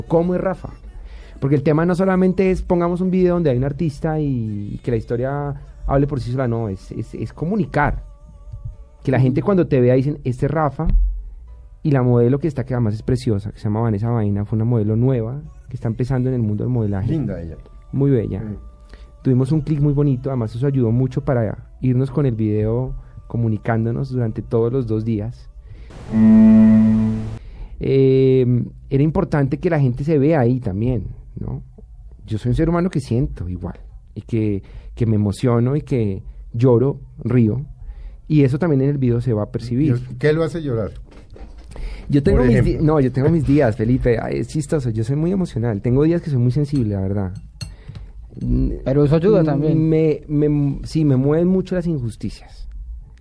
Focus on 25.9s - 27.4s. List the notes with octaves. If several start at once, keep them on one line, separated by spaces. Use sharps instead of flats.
A2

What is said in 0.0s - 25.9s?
¿Cómo es Rafa? Porque el tema no solamente es pongamos un video donde hay un artista y, y que la historia hable por sí sola, no, es, es, es comunicar. Que la gente cuando te vea dicen, este es Rafa, y la modelo que está, que además es preciosa, que se llama Vanessa Vaina, fue una modelo nueva, que está empezando en el mundo del modelaje. Linda ella. Muy bella. Mm. Tuvimos un clic muy bonito, además eso ayudó mucho para irnos con el video comunicándonos durante todos los dos días.